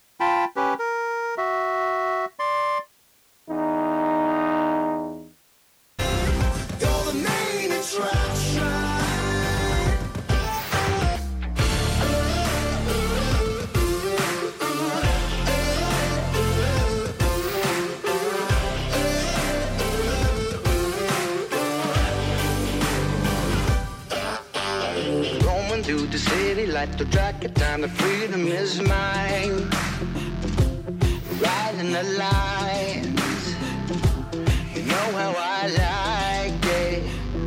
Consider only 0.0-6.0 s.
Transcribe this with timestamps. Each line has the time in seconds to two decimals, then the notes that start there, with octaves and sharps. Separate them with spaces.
0.20 F4 G5 A5 B5
0.56 C#4 G4 B4
0.79 A#4
1.38 F#4 E5
2.39 D5 C6
3.49 E2 D#4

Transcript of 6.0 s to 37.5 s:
You're the main attraction. Through the city like the time, the freedom is mine. Riding the know how I like it,